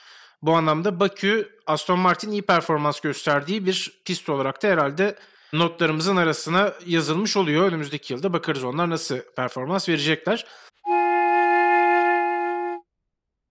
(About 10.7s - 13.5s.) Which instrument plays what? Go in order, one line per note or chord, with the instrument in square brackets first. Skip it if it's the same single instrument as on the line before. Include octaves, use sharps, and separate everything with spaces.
[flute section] F4 G#5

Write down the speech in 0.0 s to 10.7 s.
Bu anlamda Bakü Aston Martin iyi performans gösterdiği bir pist olarak da herhalde notlarımızın arasına yazılmış oluyor. Önümüzdeki yılda bakarız onlar nasıl performans verecekler.